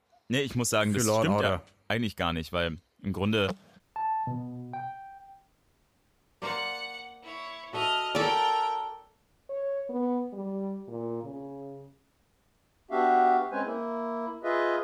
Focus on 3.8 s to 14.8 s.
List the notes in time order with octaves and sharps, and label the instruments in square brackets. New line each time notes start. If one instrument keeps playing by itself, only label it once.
[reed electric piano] A5
B2
G5
[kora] A#3 C5 D5 [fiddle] F#5
[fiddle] E4 C#5
[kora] F#4 A4 E5 [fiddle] D#5 F6
[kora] C#4 [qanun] A4 D5 [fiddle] A#4 G5
[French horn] C#5
B3
G3
A#2
C#3
[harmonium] B3 D4 F#4 G4 E5 F5
G#3 C4 C#4 B4 C5 G#5
A#3 E4
F4 G#4 B4 D#5 E5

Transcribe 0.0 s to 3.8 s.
nee, ich muss sagen, das stimmt ja eigentlich gar nicht, weil im Grunde